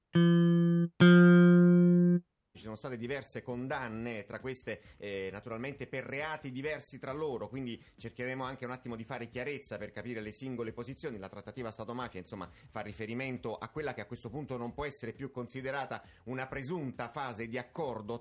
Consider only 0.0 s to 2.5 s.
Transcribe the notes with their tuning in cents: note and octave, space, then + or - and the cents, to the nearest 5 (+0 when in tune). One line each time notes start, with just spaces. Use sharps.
F3 -40
F3 +10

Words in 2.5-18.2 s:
ci sono state diverse condanne, tra queste eh, naturalmente per reati diversi tra loro, quindi cercheremo anche un attimo di fare chiarezza per capire le singole posizioni. La trattativa Stato-mafia insomma fa riferimento a quella che a questo punto non può essere più considerata una presunta fase di accordo